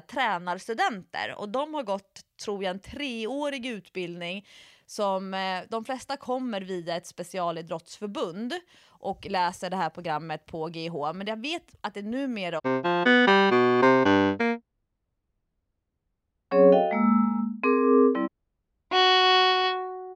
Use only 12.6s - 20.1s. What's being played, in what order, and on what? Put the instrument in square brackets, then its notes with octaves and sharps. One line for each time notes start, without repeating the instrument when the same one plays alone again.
[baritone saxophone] C3
F3
B3
G3
B2
C3
G2
A#3
[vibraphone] F#3 C4 C#4 G#4 C#5
F#4 A4 D#5 F5 G5
G#3 A#3 E6
C4 G#4 A#4 D6
G3 C4 E4 D5
[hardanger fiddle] F#4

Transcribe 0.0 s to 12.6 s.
tränarstudenter. Och de har gått, tror jag, en treårig utbildning som eh, de flesta kommer via ett specialidrottsförbund och läser det här programmet på GH. Men jag vet att det numera